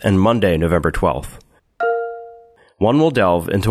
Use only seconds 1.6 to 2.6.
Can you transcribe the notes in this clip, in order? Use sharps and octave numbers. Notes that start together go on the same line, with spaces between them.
A#4 F5 F6